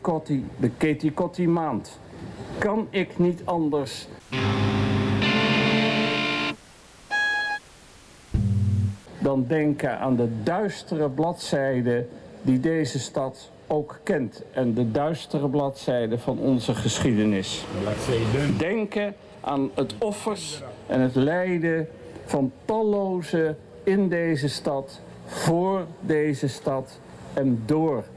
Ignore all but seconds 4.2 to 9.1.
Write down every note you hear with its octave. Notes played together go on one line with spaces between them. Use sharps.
G1 C#2 G#2 C3
C#3 A3 D4 F4
G#5
G2 A#2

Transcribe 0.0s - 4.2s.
Kotti, de Katie Kotti maand, kan ik niet anders